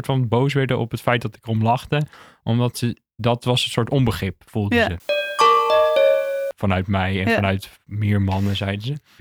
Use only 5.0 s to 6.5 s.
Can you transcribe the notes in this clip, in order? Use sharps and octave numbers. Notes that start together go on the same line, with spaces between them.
D5
A#4 A5 C#6 D6
D#5
C#5